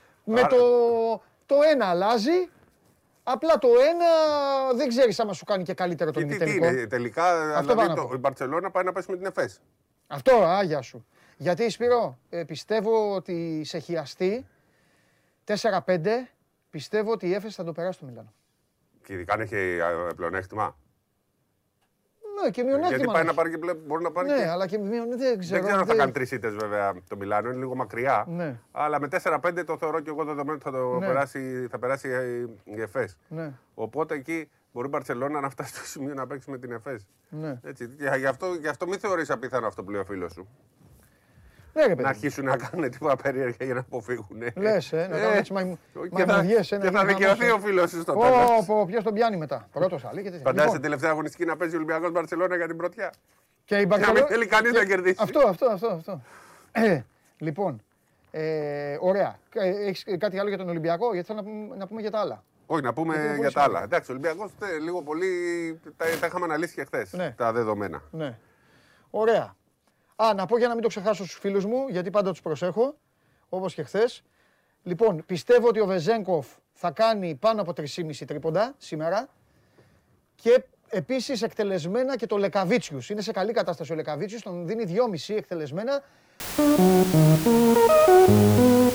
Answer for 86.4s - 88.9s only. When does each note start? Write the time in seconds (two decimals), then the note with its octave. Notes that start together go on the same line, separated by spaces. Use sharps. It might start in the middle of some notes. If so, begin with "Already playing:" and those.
86.58 D4
86.78 F#3
87.14 D#3
87.46 A#3
87.76 A#4
87.89 D#5
88.08 F#4
88.28 G#2
88.58 B3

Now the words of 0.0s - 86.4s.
Με Άρα- το, το ένα αλλάζει. Απλά το ένα δεν ξέρεις άμα σου κάνει και καλύτερο το Και τι, τι ημιτελικό. είναι, τελικά Αυτό δηλαδή, πάω να το, πω. η Μπαρσελόνα πάει να πέσει με την ΕΦΕΣ. Αυτό, άγια σου. Γιατί, Σπύρο, ε, πιστεύω ότι σε χιαστεί 4-5, πιστεύω ότι η Έφεση θα το περάσει το Μιλάνο. Και ειδικά αν έχει ε, πλεονέκτημα. Ναι, και μειονέκτημα. Γιατί πάει έχει. να πάρει και πλε... μπορεί να πάρει Ναι, και αλλά και μειονέκτημα δεν ξέρω. Δεν ξέρω αν θα δεν- κάνει τρεις ήττες βέβαια το Μιλάνο, είναι λίγο μακριά. Ναι. Αλλά με 4-5 το θεωρώ και εγώ δεδομένο ότι θα, το Ναι. περάσει, θα περάσει η ΕΦΕΣ. Ναι. Οπότε εκεί μπορεί η Μπαρσελόνα να φτάσει στο σημείο να παίξει με την ΕΦΕΣ. Ναι. Έτσι, και γι' αυτό, γι αυτό μην θεωρείς απίθανο αυτό που λέει ο φίλος σου. Ναι, ρε, παιδί να μου. αρχίσουν να κάνουν τίποτα περίεργα για να αποφύγουν. Λες, ε, να κάνουν έτσι μαϊμου- και θα, μαϊμουδιές, ένα και θα γίγαντα δικαιωθεί μας, ο φίλος σου στο Ω, τέλος. πω, ποιος τον πιάνει μετά; Πρώτος άλλη και τέτοια. Φαντάζεσαι Λοιπόν, τελευταία αγωνιστική να παίζει ο Ολυμπιακός Μπαρσελόνα για την πρωτιά; Και η Να μην Μπαρσελόνα- θέλει κανείς και- να κερδίσει. Αυτό, αυτό, αυτό. αυτό. Ε, λοιπόν, ε, ωραία. Έχεις κάτι άλλο για τον Ολυμπιακό, γιατί θέλω να πούμε, να πούμε για τα άλλα. Όχι, να πούμε Γιατί είναι για πολύ τα άλλα. σημαντικό. Εντάξει, ο Ολυμπιακός λίγο πολύ τα, τα είχαμε αναλύσει και χθες Ναι. τα δεδομένα. Ναι. Ωραία. Α, να πω για να μην το ξεχάσω στους φίλους μου, γιατί πάντα τους προσέχω, όπως και χθες. Λοιπόν, πιστεύω ότι ο Βεζέγκοφ θα κάνει πάνω από 3,5 τρίποντα σήμερα και επίσης εκτελεσμένα και το Λεκαβίτσιους. Είναι σε καλή κατάσταση ο Λεκαβίτσιους, τον δίνει 2,5 εκτελεσμένα.